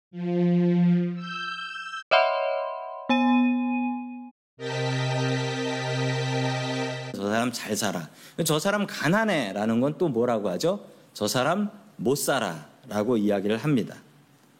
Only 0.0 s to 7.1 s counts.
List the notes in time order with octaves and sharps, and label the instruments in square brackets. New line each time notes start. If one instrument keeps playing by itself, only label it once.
[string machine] F3
E6 G6
[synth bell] C#5 D#5 E5 F#5 B5 C6
B3 G#5 D#7
[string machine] C3 A#4 D#5 G5 A5 B6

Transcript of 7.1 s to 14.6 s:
저 사람 잘 살아. 저 사람 가난해라는 건또 뭐라고 하죠? 저 사람 못 살아라고 이야기를 합니다.